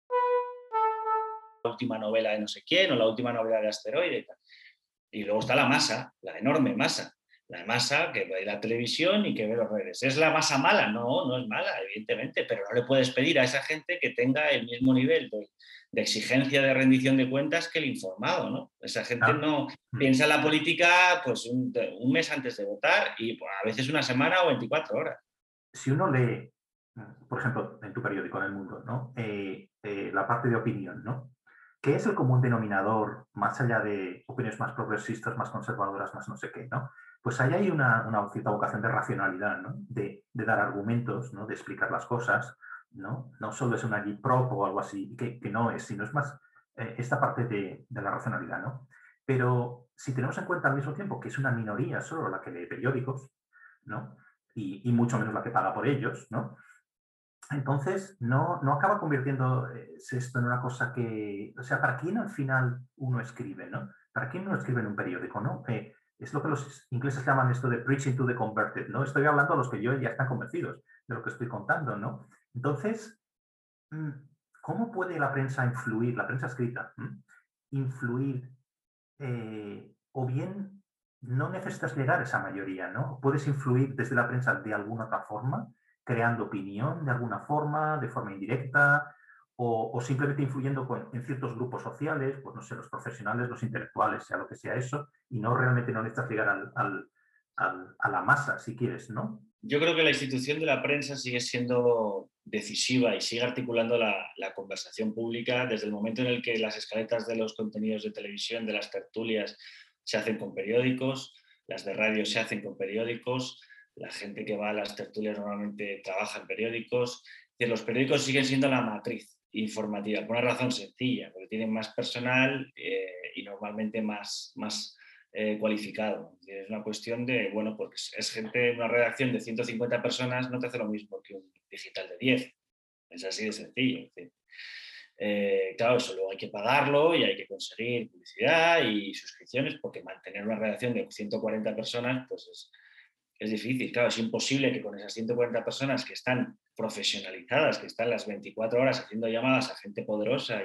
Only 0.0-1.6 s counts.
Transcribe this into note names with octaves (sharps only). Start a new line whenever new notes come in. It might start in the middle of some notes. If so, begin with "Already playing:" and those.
B4
A4
A4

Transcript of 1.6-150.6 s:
última novela de no sé quién o la última novela de asteroide y tal. Y luego está la masa, la enorme masa. La masa que ve la televisión y que ve las redes. ¿Es la masa mala? No, no es mala, evidentemente, pero no le puedes pedir a esa gente que tenga el mismo nivel de, exigencia de rendición de cuentas que el informado, ¿no? Esa gente ah. no mm. piensa en la política pues un, mes antes de votar y pues, a veces una semana o 24 horas. Si uno lee, por ejemplo, en tu periódico en El Mundo, ¿no? Eh, eh, la parte de opinión, ¿no? ¿Qué es el común denominador, más allá de opiniones más progresistas, más conservadoras, más no sé qué, ¿no? Pues ahí hay una, cierta vocación de racionalidad, ¿no? De, dar argumentos, ¿no? De explicar las cosas, ¿no? No solo es una prop o algo así, que, no es, sino es más eh, esta parte de, la racionalidad, ¿no? Pero si tenemos en cuenta al mismo tiempo que es una minoría solo la que lee periódicos, ¿no? Y, y mucho menos la que paga por ellos, ¿no? Entonces, no, no acaba convirtiendo eh, esto en una cosa que, o sea, ¿para quién al final uno escribe, no? ¿Para quién uno escribe en un periódico, no? Eh, es lo que los ingleses llaman esto de preaching to the converted, ¿no? Estoy hablando a los que yo ya están convencidos de lo que estoy contando, ¿no? Entonces, mm, ¿cómo puede la prensa influir, la prensa escrita, influir, eh, o bien no necesitas llegar a esa mayoría, ¿no? Puedes influir desde la prensa de alguna otra forma, creando opinión de alguna forma, de forma indirecta, o, simplemente influyendo en ciertos grupos sociales, pues no sé, los profesionales, los intelectuales, sea lo que sea eso, y no realmente no necesitas llegar al, a la masa, si quieres, ¿no? yo creo que la institución de la prensa sigue siendo decisiva y sigue articulando la, conversación pública desde el momento en el que las escaletas de los contenidos de televisión, de las tertulias, se hacen con periódicos, las de radio se hacen con periódicos, la gente que va a las tertulias normalmente trabaja en periódicos. los periódicos siguen siendo la matriz informativa, por una razón sencilla, porque tienen más personal eh, y normalmente más, más eh, cualificado. Es una cuestión de, bueno, porque es gente, una redacción de 150 personas no te hace lo mismo que un digital de 10. Es así de sencillo. Eh, claro, eso luego hay que pagarlo y hay que conseguir publicidad y suscripciones porque mantener una redacción de 140 personas pues es, es difícil. Claro, es imposible que con esas 140 personas que están profesionalizadas, que están las 24 horas haciendo llamadas a gente poderosa